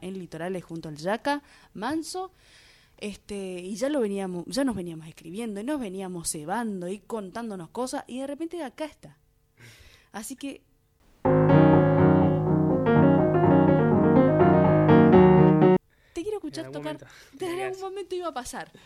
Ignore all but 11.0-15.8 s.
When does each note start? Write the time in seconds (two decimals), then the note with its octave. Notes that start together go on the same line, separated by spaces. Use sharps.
11.25 G#1 C4
11.49 F#2 D#3 C#4
11.73 G#1
11.98 F#2 D#3
12.21 G#1
12.46 F#2 D#3
12.70 G#1 C4
12.86 A#3
12.94 F#2 D#3
13.02 C#4
13.18 G#1 D#4
13.34 F4
13.43 F#2 D#3
13.51 C#4
13.68 G#1 C#4
13.79 A#3
13.91 F#2 G#3
13.96 D#3
14.03 A#3
14.16 G#1 C4
14.28 D#4
14.39 F#2 D#3 F4
14.53 D#4
14.64 G#1 D#4
14.88 F#2 D#3 A#3
15.12 D#2 F#3
15.37 D#3
15.61 F#3